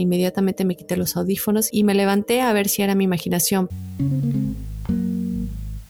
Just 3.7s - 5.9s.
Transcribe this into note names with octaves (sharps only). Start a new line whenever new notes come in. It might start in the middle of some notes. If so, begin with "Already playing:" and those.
Already playing: F#2
C#3 C#4
C4
A#3
G#3 C4
G#1
F#2 F#3 A#3
G#1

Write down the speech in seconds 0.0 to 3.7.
y inmediatamente me quité los audífonos y me levanté a ver si era mi imaginación,